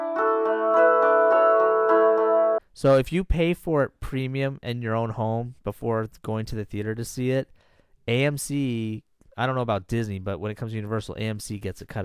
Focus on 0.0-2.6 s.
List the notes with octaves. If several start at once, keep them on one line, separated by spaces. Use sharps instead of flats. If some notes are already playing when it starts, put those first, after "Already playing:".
Already playing: D4 E4
F#4 A4
A3
E4 B4 E5
D4
F#4 A4 C#5
F#3
A3 E4
A3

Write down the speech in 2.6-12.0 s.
So if you pay for it premium in your own home before going to the theater to see it, AMC, I don't know about Disney, but when it comes to Universal, AMC gets a cut